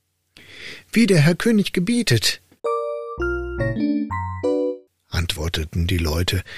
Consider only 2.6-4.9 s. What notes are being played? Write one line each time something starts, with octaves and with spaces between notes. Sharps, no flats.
A#4 D5 D6
B1 F4 F6
G1 A#2 C#3 E4 C#5 A#6
A3 C#4 D4
F#2 A#5 C6 B6
D4 F#4 B4 D5